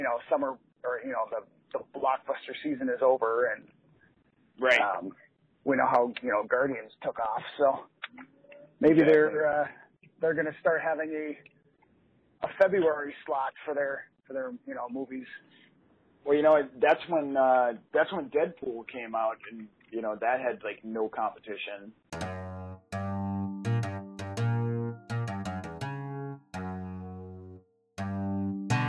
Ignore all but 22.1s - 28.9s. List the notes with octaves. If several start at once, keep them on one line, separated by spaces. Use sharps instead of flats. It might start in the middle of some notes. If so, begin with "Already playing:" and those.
E2
F#2
G2
A#2
G2
G2
A#2
A#2
G2
F#2
E2
C#3
F#2
G2
B2 D3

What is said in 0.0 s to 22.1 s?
know, summer or you know the the blockbuster season is over and Right. um, we know how you know Guardians took off, so maybe they're uh, they're going to start having a a February slot for their for their you know movies. Well, you know, that's when uh that's when Deadpool came out, and you know that had like no competition,